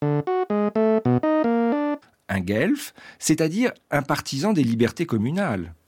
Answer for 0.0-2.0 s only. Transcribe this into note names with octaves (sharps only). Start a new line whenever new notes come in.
D3
F#4
G#3
A3
B2
D#4
A#3
D4